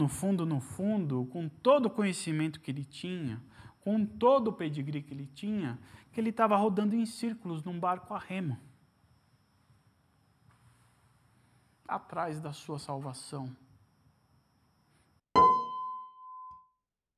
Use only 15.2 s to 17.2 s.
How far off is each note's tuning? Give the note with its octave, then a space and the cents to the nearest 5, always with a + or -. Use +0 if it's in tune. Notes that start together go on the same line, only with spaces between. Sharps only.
C6 -45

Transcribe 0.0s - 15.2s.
no fundo, no fundo, com todo o conhecimento que ele tinha, com todo o pedigree que ele tinha, que ele estava rodando em círculos num barco a remo. atrás da sua salvação.